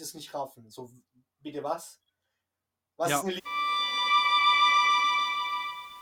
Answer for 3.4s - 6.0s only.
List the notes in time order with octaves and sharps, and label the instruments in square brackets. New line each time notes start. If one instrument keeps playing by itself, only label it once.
[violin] B5 D6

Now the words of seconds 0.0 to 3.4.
das nicht raffen. So, bitte was? Was Ja, ist eine ja,